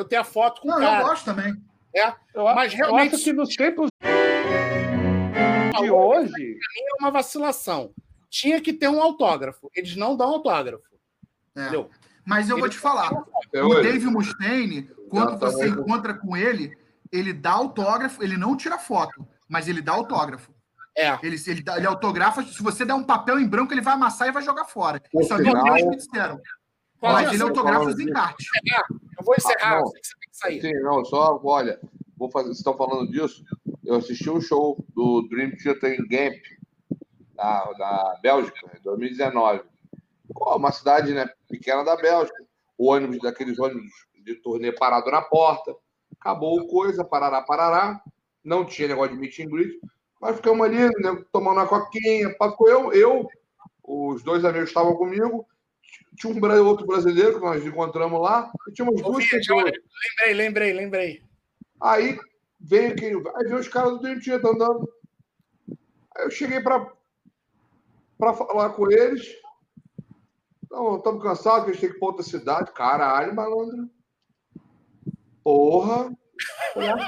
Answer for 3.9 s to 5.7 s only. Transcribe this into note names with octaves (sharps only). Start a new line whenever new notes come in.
D4 E4 F#4 G4 B4 D5
F#2 B2 C#5 D#5
F#2 B3
C3 G#3 A3 C4 A4 F5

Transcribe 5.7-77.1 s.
de hoje, é uma vacilação. Tinha que ter um autógrafo. Eles não dão autógrafo. É. Entendeu? Mas eu vou te falar, o. Dave Mustaine, quando você encontra com ele, ele dá autógrafo, ele não tira foto, mas ele dá autógrafo. É. Ele, ele, dá- ele autografa, se você der um papel em branco, ele vai amassar e vai jogar fora. Por Isso sinal- minha Deus me disseram. Mas ele autografa os encartes. Eu vou encerrar, Ah, eu não. sei que você tem que sair. Sim, não, só, olha, vou fazer, vocês estão falando disso, eu assisti um show do Dream Theater em Genk, na, na Bélgica, em 2019. Pô, uma cidade né, pequena da Bélgica, o ônibus, daqueles ônibus de turnê parado na porta, acabou o coisa, parará, parará, não tinha negócio de meet and greet, mas ficamos ali, né, tomando uma coquinha, ficou eu, eu, os dois amigos estavam comigo, tinha um outro brasileiro que nós encontramos lá, e tinha umas duas pessoas. Lembrei, lembrei, lembrei. Aí veio aquele. Aí veio os caras do Dream Theater andando. Aí eu cheguei pra falar com eles. Não, estamos cansados, que a gente tem que ir pra outra cidade. Caralho, malandro. Porra. Ah,